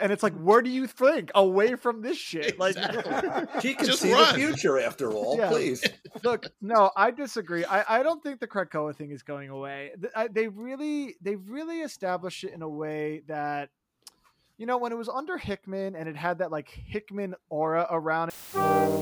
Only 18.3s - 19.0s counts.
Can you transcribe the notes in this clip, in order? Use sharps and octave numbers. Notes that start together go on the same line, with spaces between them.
G2 D#3 G4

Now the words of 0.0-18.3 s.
And it's like, where do you think? Away from this shit. Like, Exactly. She can Just see run. the future after all. Yeah. Please. look, no, I disagree. I, I don't think the Krakoa thing is going away. Th- I, they really, they really established it in a way that, you know, when it was under Hickman and it had that like Hickman aura around